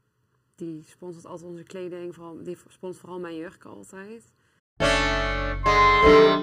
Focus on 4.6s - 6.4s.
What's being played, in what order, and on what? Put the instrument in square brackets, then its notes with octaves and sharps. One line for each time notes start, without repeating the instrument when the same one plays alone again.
[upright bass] F#1 [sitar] A3 C#4 D4
[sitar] D3 G#3 [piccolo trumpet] C6
[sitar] C3 D#3 G3 [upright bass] F#3 D4 [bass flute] A4